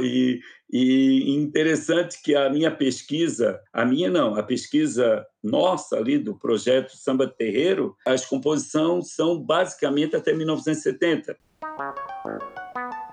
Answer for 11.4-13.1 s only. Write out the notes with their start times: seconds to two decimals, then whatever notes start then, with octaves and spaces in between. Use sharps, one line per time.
11.62 D#4
11.79 C#3
11.97 C#5
12.09 G5
12.25 G#1
12.40 C#5
12.56 F#5
12.76 B3
12.92 A5